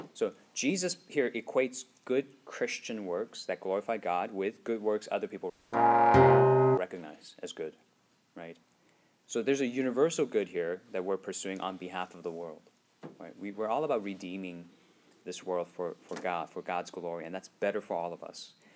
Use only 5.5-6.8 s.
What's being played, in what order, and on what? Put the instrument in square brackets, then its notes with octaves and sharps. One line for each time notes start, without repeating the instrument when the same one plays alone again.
[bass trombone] A#2 [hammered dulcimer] C#3 G#3
[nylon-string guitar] C3 [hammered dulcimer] G#3 A#5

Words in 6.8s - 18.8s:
recognize as good, right? So there's a universal good here that we're pursuing on behalf of the world. Right? We, we're all about redeeming this world for, for God, for God's glory, and that's better for all of us.